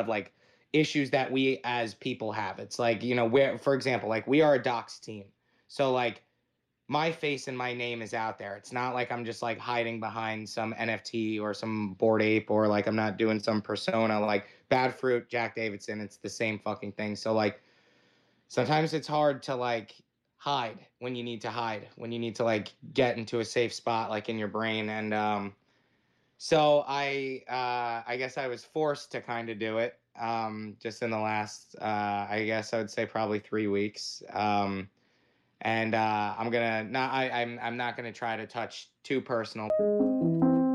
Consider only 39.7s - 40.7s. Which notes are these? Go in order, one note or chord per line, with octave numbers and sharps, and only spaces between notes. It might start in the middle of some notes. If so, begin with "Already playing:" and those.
Already playing: D#5
G#3
C4
E3
C4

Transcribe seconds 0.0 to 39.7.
of like issues that we as people have. It's like you know where for example like we are a docs team. So like my face and my name is out there. It's not like i'm just like hiding behind some nft or some Bored Ape or like i'm not doing some persona like Bad Froot jack davidson. It's the same fucking thing. So like sometimes it's hard to like hide when you need to hide when you need to like get into a safe spot like in your brain. And um so i uh i guess i was forced to kind of do it um just in the last uh i guess i would say probably three weeks. Um and uh i'm gonna not I, i'm i'm not gonna try to touch too personal